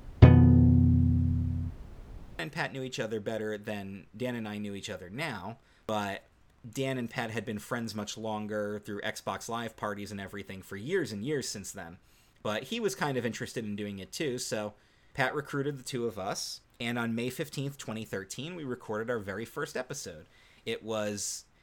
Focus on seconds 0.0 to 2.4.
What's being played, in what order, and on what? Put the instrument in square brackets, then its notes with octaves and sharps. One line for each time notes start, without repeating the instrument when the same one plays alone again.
[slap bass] F2 B2 D#3 B3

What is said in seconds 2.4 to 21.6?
and Pat knew each other better than Dan and I knew each other now, but Dan and Pat had been friends much longer through Xbox Live parties and everything for years and years since then. But he was kind of interested in doing it too, so Pat recruited the two of us, and on May 15th, 2013, we recorded our very first episode. It was